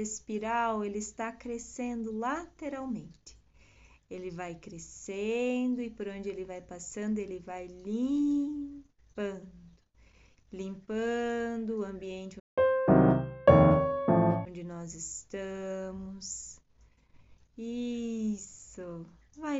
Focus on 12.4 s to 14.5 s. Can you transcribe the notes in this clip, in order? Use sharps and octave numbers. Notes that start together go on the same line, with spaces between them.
C5
C2 C3 D#3 F#3
F1 D#2 D#3 C#5
A1 A2 F3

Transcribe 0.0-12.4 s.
espiral ele está crescendo lateralmente. Ele vai crescendo e por onde ele vai passando, ele vai limpando, limpando o ambiente